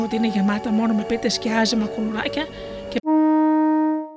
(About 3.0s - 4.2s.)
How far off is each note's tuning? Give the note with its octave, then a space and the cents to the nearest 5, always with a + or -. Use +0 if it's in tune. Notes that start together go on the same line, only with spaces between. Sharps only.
D#4 -5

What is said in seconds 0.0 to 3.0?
ότι είναι γεμάτα μόνο με πίτες και άζημα κουλουράκια, και